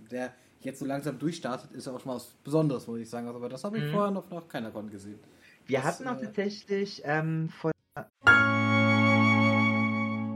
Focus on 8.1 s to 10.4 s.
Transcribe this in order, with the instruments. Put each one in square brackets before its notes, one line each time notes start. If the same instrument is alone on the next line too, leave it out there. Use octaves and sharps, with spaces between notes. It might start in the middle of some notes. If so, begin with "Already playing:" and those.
[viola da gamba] A2 C#4 [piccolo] C#6 [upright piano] F6 G#6